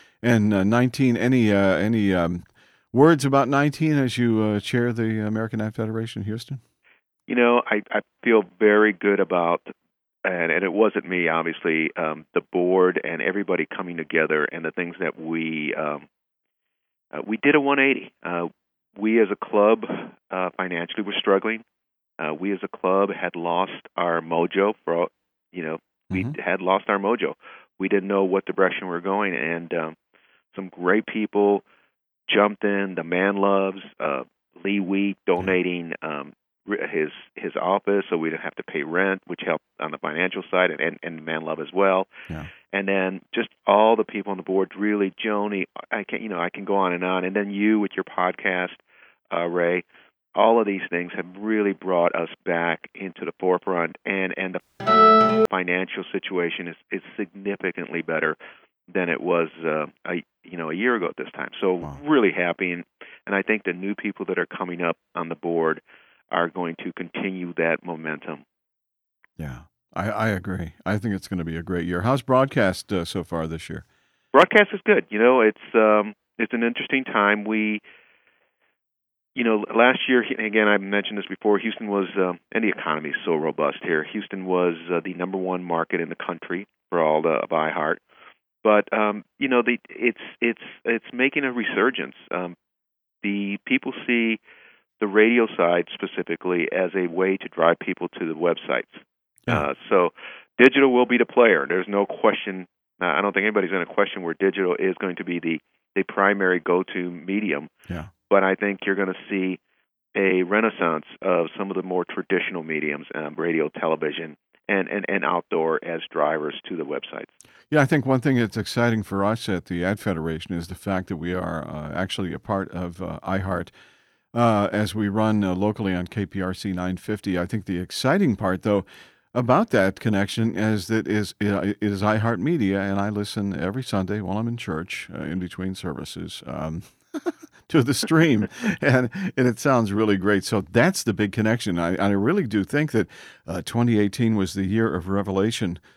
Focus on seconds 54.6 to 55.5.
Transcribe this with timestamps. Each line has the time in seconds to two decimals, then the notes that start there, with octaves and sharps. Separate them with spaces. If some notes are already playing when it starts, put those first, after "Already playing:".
54.80 G3
54.87 F#3 A3 E5
55.21 G3
55.29 A3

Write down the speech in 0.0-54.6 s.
And uh, 19. Any uh, any um, words about 19 as you uh, chair the American Ad Federation, Houston? You know, I, I feel very good about, and, and it wasn't me, obviously, um, the board and everybody coming together and the things that we um, uh, we did a 180. Uh, we as a club uh, financially were struggling. Uh, we as a club had lost our mojo for, you know, we Mhm. had lost our mojo. We didn't know what direction we were going, and um, some great people jumped in. The Manloves uh, Lee Wheat donating um, his his office, so we didn't have to pay rent, which helped on the financial side, and and, and Manlove as well. Yeah. And then just all the people on the board, really, Joni, I can you know I can go on and on, and then you with your podcast, uh, Ray. All of these things have really brought us back into the forefront, and and the